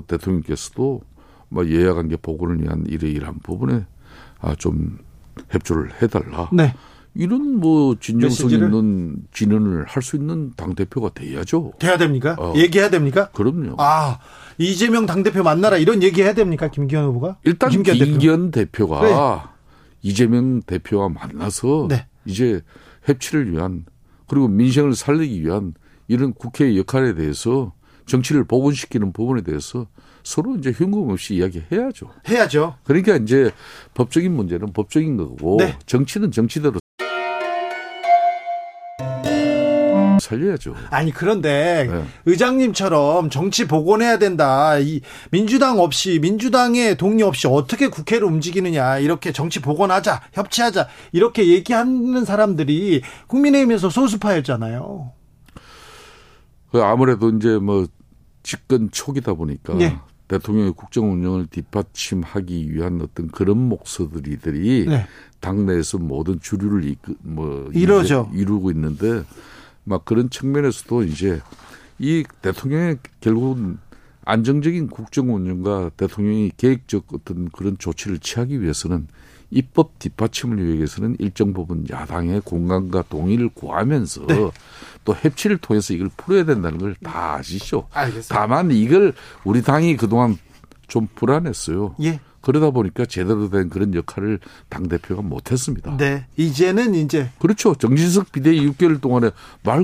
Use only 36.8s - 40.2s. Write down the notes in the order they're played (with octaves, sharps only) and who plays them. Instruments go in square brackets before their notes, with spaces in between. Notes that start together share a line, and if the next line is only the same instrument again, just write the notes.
[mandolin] F#4 A#4 D#5 F5
F4 F#4
F#5
F5 G5 C#6
[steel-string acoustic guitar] C3
B2 D4 F5
[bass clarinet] G3